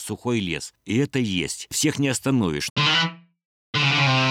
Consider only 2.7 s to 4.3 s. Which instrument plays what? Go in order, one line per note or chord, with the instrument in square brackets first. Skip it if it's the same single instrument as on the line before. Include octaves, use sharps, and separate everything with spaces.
[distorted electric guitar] D3
D#3
E3
D3
C#3
D3
C#3
C3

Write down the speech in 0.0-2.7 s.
сухой лес. И это есть. Всех не остановишь,